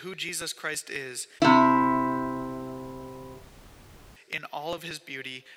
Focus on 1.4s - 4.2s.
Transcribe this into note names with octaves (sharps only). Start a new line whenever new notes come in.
C3 E4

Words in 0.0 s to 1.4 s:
who Jesus Christ is